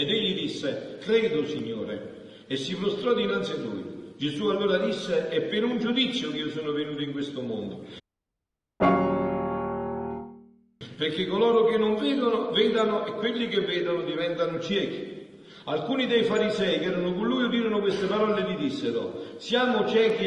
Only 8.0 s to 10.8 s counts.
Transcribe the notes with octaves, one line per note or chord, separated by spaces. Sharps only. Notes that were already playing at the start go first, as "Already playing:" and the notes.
D#1 F#3 C#4 F5 C#6